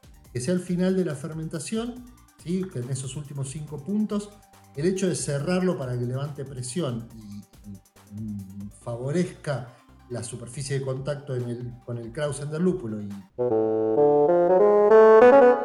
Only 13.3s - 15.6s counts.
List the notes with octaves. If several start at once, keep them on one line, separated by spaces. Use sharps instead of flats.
B2
A2
D3
F3
F#3
G#3
A3
B3
C#4
B3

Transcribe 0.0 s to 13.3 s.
que sea al final de la fermentación, ¿sí? que en esos últimos cinco puntos, el hecho de cerrarlo para que levante presión y, favorezca la superficie de contacto con el Krausender lúpulo y